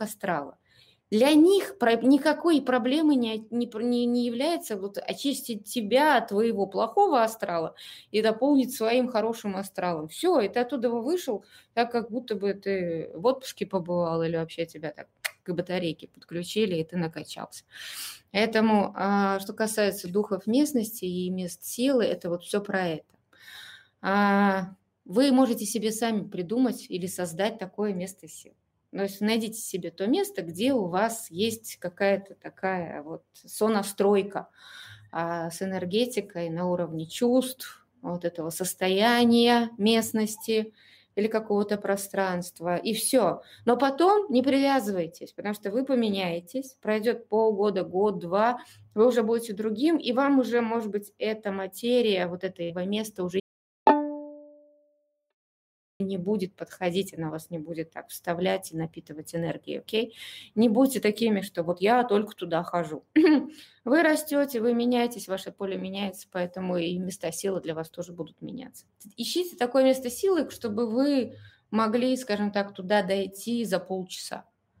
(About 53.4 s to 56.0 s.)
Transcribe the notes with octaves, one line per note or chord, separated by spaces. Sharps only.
D4 A5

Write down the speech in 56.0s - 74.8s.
не будет подходить, она вас не будет так вставлять и напитывать энергией, окей? Не будьте такими, что вот я только туда хожу. Вы растете, вы меняетесь, ваше поле меняется, поэтому и места силы для вас тоже будут меняться. Ищите такое место силы, чтобы вы могли, скажем так, туда дойти за полчаса.